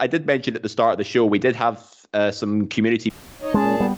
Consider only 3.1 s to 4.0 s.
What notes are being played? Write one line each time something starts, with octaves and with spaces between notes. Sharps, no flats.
D#4 C#5 D#5
A#2 G#3 C#4 G#4 A5
G3 B3